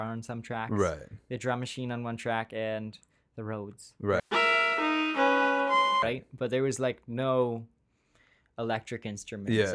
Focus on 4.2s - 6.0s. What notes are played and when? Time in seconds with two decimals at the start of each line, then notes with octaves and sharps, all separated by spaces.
4.31 A#4 E5
4.80 D#4
5.16 C#4 B4
5.69 C6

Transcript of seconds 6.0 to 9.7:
right? But there was like no electric instruments Yeah.